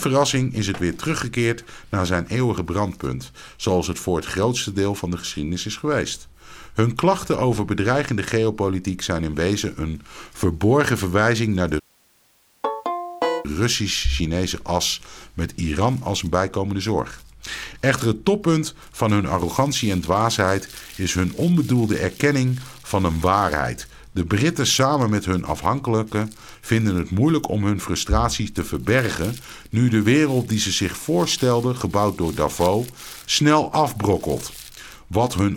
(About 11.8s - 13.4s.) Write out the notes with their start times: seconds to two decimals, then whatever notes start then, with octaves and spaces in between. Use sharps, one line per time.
12.64 A4 C#5
12.86 F4
13.22 F3 E4 B4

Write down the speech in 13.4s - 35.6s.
Russisch-Chinese as met Iran als een bijkomende zorg. Echter het toppunt van hun arrogantie en dwaasheid is hun onbedoelde erkenning van een waarheid de Britten samen met hun afhankelijken vinden het moeilijk om hun frustraties te verbergen nu de wereld die ze zich voorstelden, gebouwd door Davos, snel afbrokkelt. Wat hun